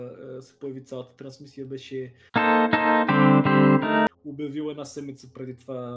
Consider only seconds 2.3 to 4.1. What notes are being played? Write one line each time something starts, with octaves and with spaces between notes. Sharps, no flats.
A#3 D#4 A4 C5
A#3 D#4 A4 C5
D3 G3 C4 G4 C5
D3 G3 C4 G4 C5
A3 D#4 A#4